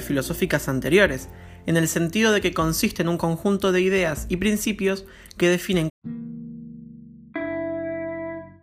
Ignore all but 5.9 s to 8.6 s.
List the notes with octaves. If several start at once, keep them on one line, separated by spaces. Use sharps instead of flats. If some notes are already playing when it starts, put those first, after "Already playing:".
C#2 E3 A#3
F#1 D4 E4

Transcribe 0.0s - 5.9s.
filosóficas anteriores, en el sentido de que consiste en un conjunto de ideas y principios que definen